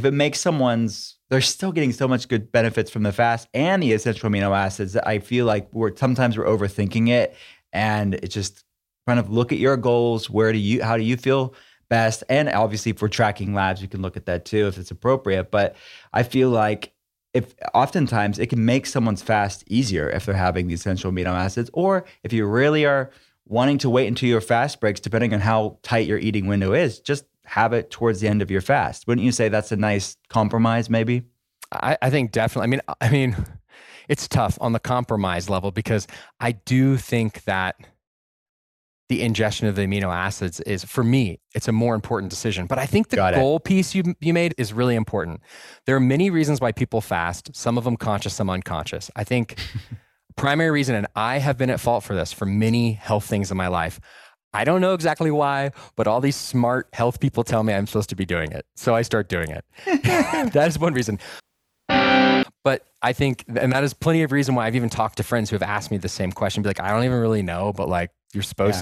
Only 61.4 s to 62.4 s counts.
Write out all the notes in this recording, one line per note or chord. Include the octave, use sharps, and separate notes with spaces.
C2 C4 D4 G4 C#5 G5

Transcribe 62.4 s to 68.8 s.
But I think, and that is plenty of reason why I've even talked to friends who have asked me the same question, be like, I don't even really know, but like, you're supposed